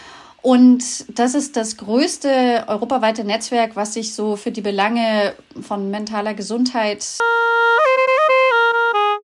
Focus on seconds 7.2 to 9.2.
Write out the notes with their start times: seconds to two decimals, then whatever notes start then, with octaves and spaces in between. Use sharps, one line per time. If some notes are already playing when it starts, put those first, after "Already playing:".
Already playing: A#4
7.78 D#5
7.85 C5
7.97 C5
8.07 C5
8.18 D#5
8.29 C5
8.51 A#4
8.73 A#4
8.94 G#4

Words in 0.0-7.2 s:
Und das ist das größte europaweite Netzwerk, was sich so für die Belange von mentaler Gesundheit